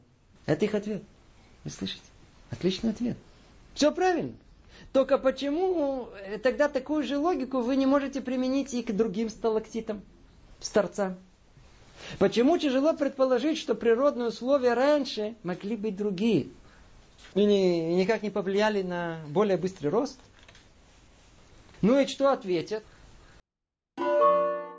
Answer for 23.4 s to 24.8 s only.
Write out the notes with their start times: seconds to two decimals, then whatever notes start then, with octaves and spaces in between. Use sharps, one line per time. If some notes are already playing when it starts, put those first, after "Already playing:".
23.98 B3 C#4 D4 F4 B5
24.19 A#4 C#6 D#6